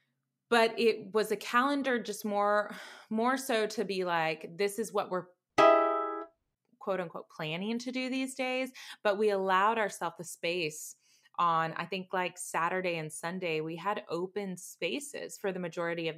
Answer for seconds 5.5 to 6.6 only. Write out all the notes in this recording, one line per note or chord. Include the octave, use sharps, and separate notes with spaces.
E4 G4 G#4 D#5 E5